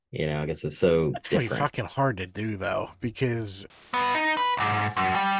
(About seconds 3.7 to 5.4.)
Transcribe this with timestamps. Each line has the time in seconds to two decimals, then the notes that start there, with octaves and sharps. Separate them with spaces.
3.94 G2 B3
4.15 D#4
4.37 B4
4.57 B1 G#2
4.97 F#2
5.15 G3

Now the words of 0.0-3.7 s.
You know, I guess it's so That's gonna be fucking hard to do though, because